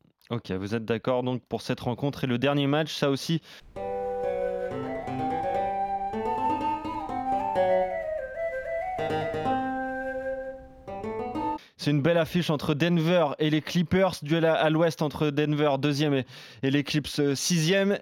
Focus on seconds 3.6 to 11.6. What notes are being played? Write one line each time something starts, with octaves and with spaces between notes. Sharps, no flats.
G3 B4
F#3
C3 A4
D#3
E5
D#3
C3 F#5
D#3 G5
E3
F#3
G3
A3 A5
B3
C4
D#4
D#4
D#4 B5
A5
G5
C4 F#5
G5
G3
A5
F#3 G5
E5
F#5
E5
D#5
C5
E5
C5
E5
F#5
D#3 E5
D#3 G5
E5
D#3 D#5
C4 C5
G3
A3
B3
D#4 A5